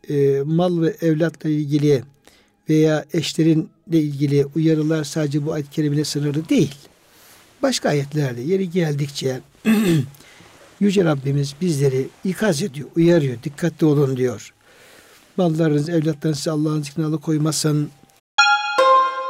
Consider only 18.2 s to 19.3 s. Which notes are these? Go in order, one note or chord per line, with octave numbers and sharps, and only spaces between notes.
G#5 F6
C5